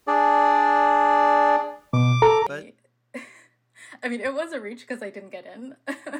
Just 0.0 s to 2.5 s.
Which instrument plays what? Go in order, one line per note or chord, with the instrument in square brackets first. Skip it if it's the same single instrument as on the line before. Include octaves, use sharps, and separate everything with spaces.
[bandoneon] D4 G#4 D5
[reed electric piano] B2 [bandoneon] D6
[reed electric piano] A4 A#5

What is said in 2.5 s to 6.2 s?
but- I mean, it was a reach because I didn't get in.